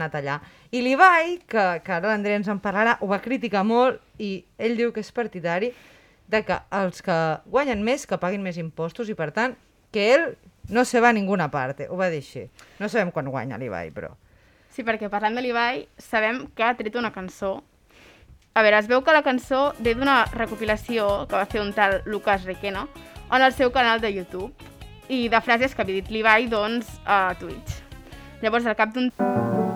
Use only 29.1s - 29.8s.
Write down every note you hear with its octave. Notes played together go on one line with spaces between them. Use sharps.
G3 B3
A#2
F#3 A3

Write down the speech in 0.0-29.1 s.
anat allà. I l'Ibai, que, que ara l'Andrea ens en parlarà, ho va criticar molt i ell diu que és partidari de que els que guanyen més que paguin més impostos i per tant que ell no se va a ninguna parte, ho va dir així. No sabem quan guanya l'Ibai, però... Sí, perquè parlant de l'Ibai, sabem que ha tret una cançó. A veure, es veu que la cançó ve d'una recopilació que va fer un tal Lucas Requena en el seu canal de YouTube i de frases que havia dit l'Ibai, doncs, a Twitch. Llavors, al cap d'un